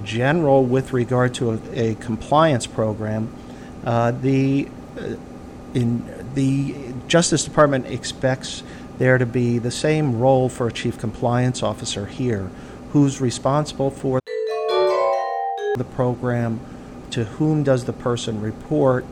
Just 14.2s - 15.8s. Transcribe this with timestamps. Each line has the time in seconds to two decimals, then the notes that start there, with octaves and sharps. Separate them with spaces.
14.27 A4 B4
14.47 A4 D#5 F5 C#6
14.69 F#4 A#4 D5 F5 A5 D6
14.87 B4 C#5 E5 G5 B5 C6
15.13 A#4 F5 G5
15.58 G#4 G5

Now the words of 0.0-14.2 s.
general with regard to a, a compliance program, uh, the uh, in the Justice Department expects there to be the same role for a chief compliance officer here, who's responsible for